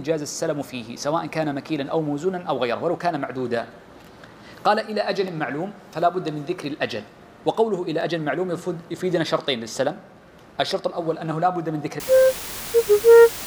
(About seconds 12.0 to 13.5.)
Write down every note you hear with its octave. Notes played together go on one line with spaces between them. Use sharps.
C5
A#4
G#4
A#4